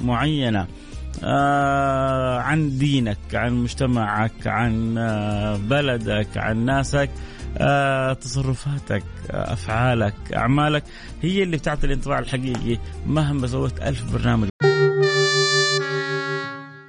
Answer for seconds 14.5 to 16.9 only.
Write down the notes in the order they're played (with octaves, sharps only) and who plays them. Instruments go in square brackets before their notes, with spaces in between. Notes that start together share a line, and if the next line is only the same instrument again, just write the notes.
[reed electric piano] D3 G4 [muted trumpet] A#4
[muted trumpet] D5
C#4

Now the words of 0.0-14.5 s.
معينة آه عن دينك عن مجتمعك عن آه بلدك عن ناسك آه تصرفاتك آه أفعالك أعمالك هي اللي بتعطي الانطباع الحقيقي. مهما سويت ألف برنامج